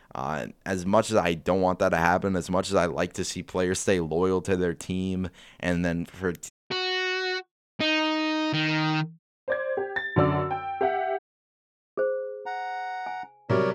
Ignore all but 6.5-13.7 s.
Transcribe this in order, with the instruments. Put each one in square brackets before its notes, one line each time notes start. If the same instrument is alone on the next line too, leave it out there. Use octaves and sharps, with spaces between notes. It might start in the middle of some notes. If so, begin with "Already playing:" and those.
[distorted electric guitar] F#4
D#4
D#3
[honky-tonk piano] C5 D5 G#6
G4
A6
F#2 D3 D5 E6
G5
G4 E5 F#5
[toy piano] G#4 C5
[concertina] F#5 A#5
[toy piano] G#5
[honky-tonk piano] C3 F#3 G3 [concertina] A#4 C#5 D5